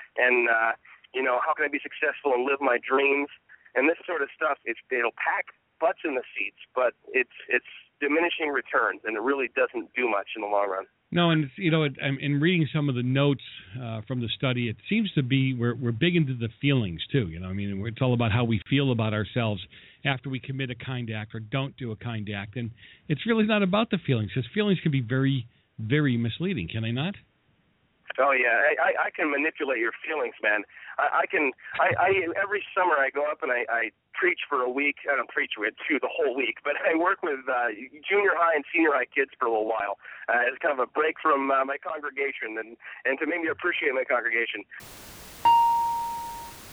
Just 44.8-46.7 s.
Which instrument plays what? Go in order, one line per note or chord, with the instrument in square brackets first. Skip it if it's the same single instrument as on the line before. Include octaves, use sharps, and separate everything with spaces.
[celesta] A#5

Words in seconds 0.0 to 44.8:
and uh, you know how can I be successful and live my dreams. And this sort of stuff, it's it'll pack butts in the seats, but it's it's diminishing returns, and it really doesn't do much in the long run. No, and you know, I'm, in reading some of the notes uh, from the study, it seems to be we're we're big into the feelings too. You know, I mean, it's all about how we feel about ourselves after we commit a kind act or don't do a kind act, and it's really not about the feelings because feelings can be very, very misleading. Can they not? Oh yeah, I, I, can manipulate your feelings, man. I, I can. I, I every summer I go up and I, I preach for a week. I don't preach with you the whole week, but I work with uh, junior high and senior high kids for a little while. Uh, it's kind of a break from uh, my congregation and and to make me appreciate my congregation.